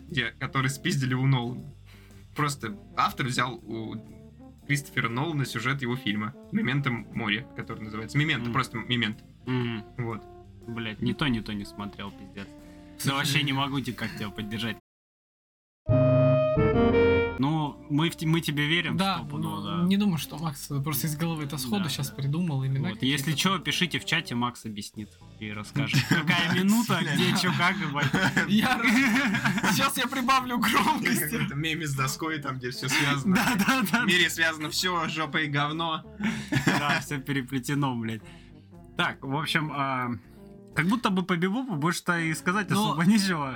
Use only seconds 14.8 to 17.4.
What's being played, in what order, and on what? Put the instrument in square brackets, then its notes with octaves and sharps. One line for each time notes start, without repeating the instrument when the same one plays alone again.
[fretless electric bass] A2 C#3 C4 [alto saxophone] D#5
[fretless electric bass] C#2 A2 D#3 [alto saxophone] A4
[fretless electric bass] F1 G#2 C3 [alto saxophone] A#3
[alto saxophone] A#4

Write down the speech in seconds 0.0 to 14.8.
где который спиздили у Нолана. Просто автор взял у Кристофера Нолана сюжет его фильма «Мементо море», который называется. «Мементо», Мгм. просто «Мемент». м, Вот. Блядь, ни то, ни то не смотрел, пиздец. Да вообще не могу тебе как тебя поддержать.